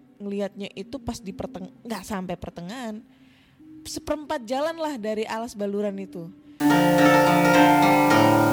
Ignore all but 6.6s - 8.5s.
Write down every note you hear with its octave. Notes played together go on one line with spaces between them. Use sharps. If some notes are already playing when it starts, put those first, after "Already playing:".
Already playing: D3 G4
F3 A#4
D3 A#4
A4
A#4
F3
A#4
D3 C5
G3
A2 A#4